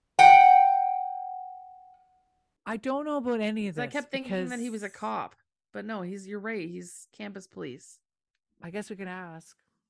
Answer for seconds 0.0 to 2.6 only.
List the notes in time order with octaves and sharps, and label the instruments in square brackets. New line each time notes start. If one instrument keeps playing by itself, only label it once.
[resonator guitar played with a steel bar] F#5 G5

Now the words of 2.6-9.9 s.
I don't know about any of this. i kept thinking that he was a cop but no he's you're right he's campus police I guess we can ask.